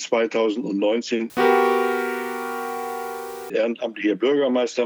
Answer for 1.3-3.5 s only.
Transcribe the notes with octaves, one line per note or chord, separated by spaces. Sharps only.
B3 F#4 G4 A#4